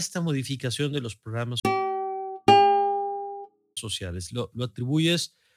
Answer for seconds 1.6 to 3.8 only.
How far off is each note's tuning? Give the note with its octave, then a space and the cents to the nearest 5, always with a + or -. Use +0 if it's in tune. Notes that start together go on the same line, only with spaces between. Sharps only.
G4 -35
G4 +40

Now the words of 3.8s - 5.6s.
sociales? ¿Lo, lo atribuyes